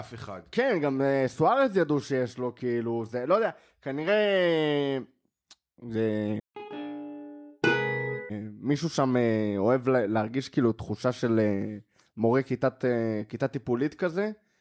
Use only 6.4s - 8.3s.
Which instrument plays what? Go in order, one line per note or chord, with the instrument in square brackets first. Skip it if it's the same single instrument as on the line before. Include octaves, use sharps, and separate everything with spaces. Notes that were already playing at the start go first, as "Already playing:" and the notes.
[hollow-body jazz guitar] G#4
D4 G#4
[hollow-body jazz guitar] C3 G#3 A#4 [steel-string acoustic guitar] G#4 [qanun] B4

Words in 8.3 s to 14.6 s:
מישהו שם אה, אוהב לה- להרגיש כאילו תחושה של מורה כיתת, כיתה טיפולית כזה,